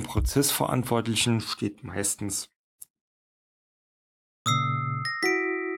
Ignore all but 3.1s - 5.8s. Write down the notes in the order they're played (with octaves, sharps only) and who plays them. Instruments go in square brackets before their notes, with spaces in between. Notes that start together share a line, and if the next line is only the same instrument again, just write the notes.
[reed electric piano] A#2 C#3 [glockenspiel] D#6 E6 C7
[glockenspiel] A#6
[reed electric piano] E4 F#4 [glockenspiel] B6 D7